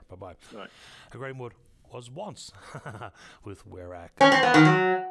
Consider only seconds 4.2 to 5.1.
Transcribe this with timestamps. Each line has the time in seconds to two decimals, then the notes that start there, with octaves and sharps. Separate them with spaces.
4.21 C#4
4.32 C4
4.43 B3
4.54 D#3
4.65 F#3